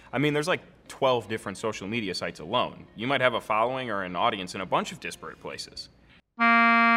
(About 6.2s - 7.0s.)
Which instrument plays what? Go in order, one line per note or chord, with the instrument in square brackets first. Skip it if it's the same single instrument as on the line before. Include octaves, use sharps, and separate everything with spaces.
[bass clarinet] A#3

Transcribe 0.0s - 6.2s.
I mean, there's like 12 different social media sites alone. You might have a following or an audience in a bunch of disparate places.